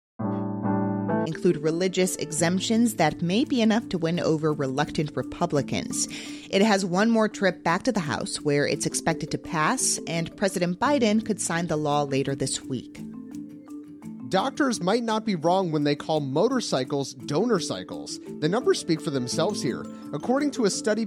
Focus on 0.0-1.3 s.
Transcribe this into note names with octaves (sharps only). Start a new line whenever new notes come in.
A2 G3 D4
A2 G3 D4
E3 A3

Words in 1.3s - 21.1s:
include religious exemptions that may be enough to win over reluctant Republicans. It has one more trip back to the House where it's expected to pass, and President Biden could sign the law later this week. Doctors might not be wrong when they call motorcycles donor cycles. The numbers speak for themselves here. According to a study